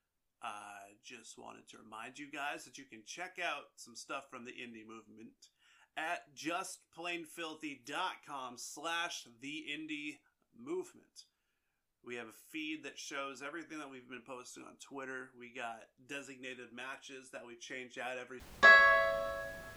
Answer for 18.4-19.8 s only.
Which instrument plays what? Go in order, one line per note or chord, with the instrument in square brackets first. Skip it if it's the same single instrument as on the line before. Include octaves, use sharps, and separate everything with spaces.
[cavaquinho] C#5 E5